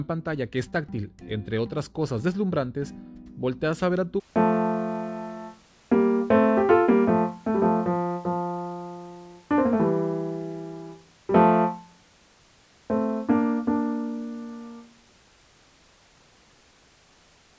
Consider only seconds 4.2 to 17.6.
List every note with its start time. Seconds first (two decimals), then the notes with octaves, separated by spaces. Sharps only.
4.36 F3 A3
5.91 G3 A#3
6.30 A3 C4
6.57 G4
6.69 F4 A4
6.88 G3 A#3
7.07 F3 A3
7.46 A3
7.54 G3
7.62 F3 A3
7.86 F3
8.25 F3
9.51 D4
9.58 C4
9.65 A#3
9.73 A3
9.80 E3 G3
11.29 G3
11.34 F3 A3
12.90 A3 C4
13.29 A#3 D4
13.67 A#3 D4